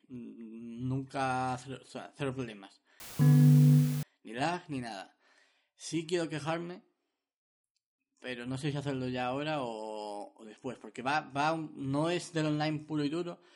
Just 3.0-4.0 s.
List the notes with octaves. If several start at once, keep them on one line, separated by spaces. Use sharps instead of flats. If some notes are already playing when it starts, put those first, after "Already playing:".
D3 B3